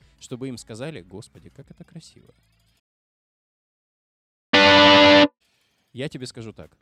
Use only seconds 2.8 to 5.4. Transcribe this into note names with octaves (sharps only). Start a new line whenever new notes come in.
D4 B4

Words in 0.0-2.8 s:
чтобы им сказали, господи, как это красиво.